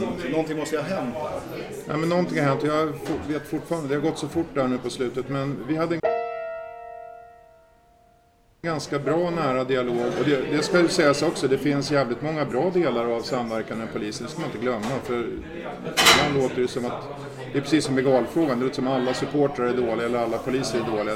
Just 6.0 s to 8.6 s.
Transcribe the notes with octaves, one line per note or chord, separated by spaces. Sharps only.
A#4 E5 F5